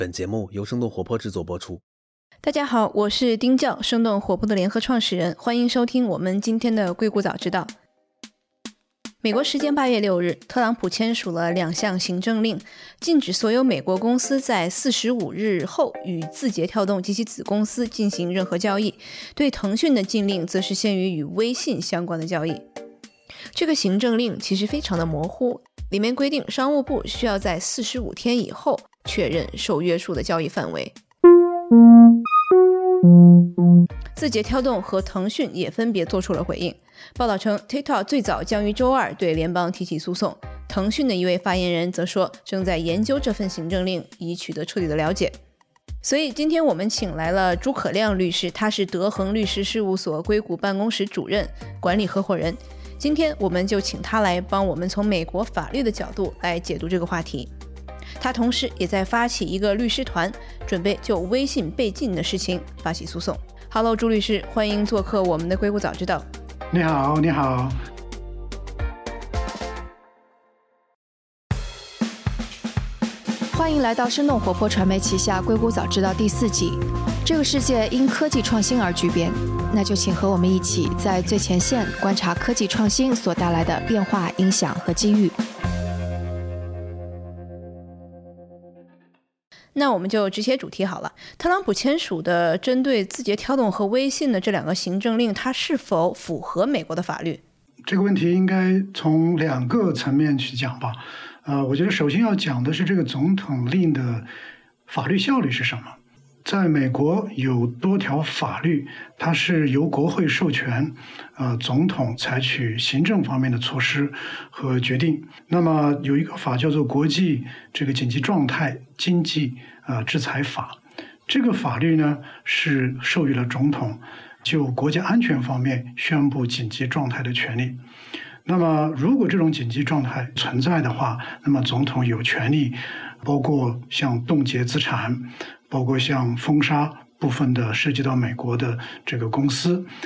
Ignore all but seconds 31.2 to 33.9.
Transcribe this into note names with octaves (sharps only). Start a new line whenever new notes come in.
F4
A#3
D#6
F#4
F3
F3